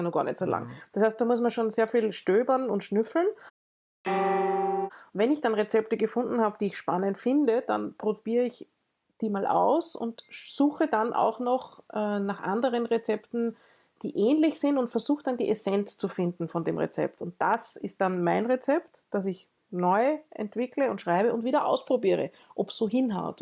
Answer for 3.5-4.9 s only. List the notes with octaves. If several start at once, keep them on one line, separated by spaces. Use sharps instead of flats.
F#3 G4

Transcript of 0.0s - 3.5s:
noch gar nicht so lang. Mhm. Das heißt, da muss man schon sehr viel stöbern stöbern und schnüffeln.